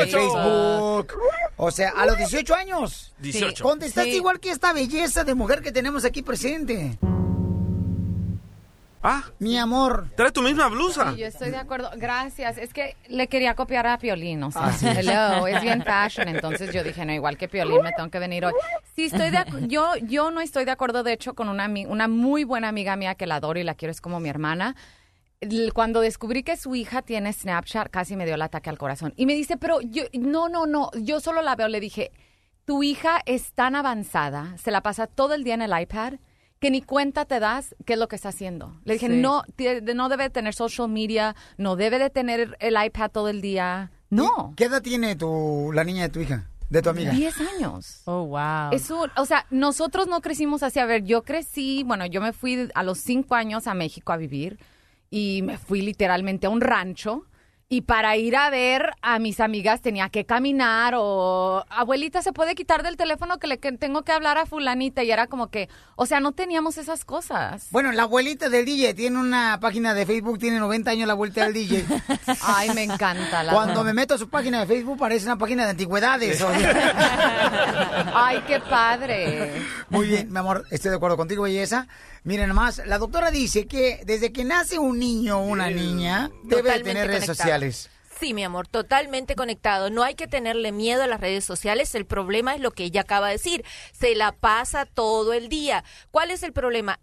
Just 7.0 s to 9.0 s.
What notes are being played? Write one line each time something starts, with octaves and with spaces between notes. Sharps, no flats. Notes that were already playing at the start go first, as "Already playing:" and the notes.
G#1 F2 F#3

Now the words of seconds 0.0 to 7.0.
el Facebook, o sea, a los 18 años. 18. Contestaste Sí. igual que esta belleza de mujer que tenemos aquí presente.